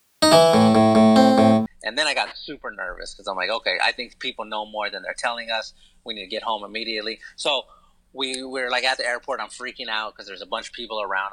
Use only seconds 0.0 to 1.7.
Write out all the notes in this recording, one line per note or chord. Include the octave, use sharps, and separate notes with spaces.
D#4
E3 E4
A2
A2
A2
C4
A2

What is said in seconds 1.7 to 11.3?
and then I got super nervous because I'm like, okay, I think people know more than they're telling us. We need to get home immediately. So we were like at the airport. I'm freaking out because there's a bunch of people around.